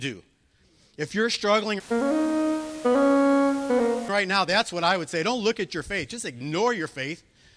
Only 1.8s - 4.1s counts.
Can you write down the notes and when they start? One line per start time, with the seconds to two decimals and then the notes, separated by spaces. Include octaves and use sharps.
1.91 A#3
2.01 C#4
2.11 D#4
2.85 B3
2.95 C#4
3.70 B3
3.79 A#3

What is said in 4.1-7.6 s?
right now, that's what I would say. Don't look at your faith. Just ignore your faith,